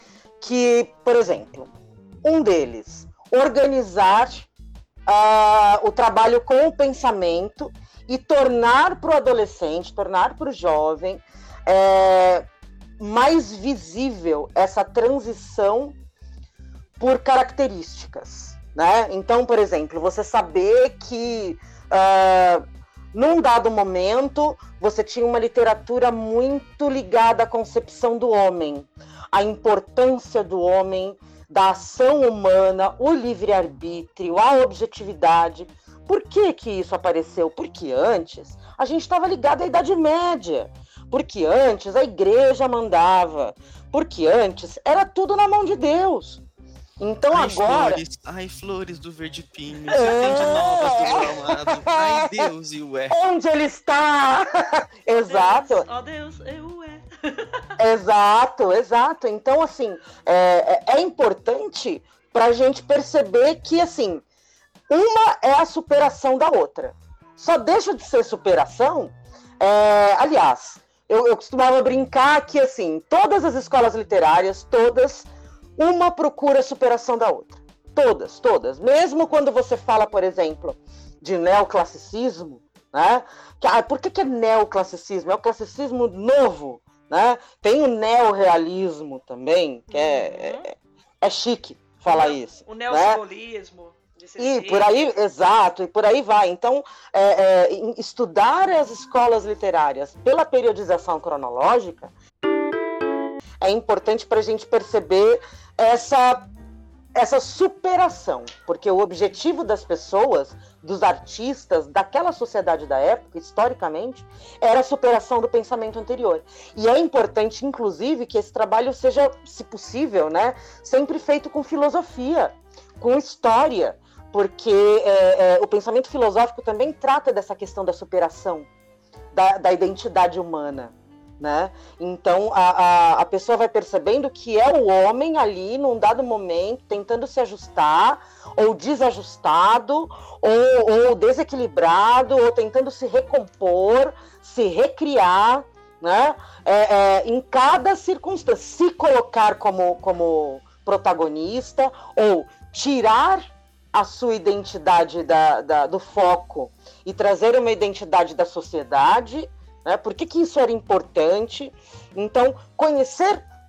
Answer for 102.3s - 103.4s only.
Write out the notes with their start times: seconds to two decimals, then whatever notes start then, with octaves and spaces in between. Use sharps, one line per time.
102.43 D4 E4 G4
102.72 E4 F4 A4
103.01 C#4 F4 A4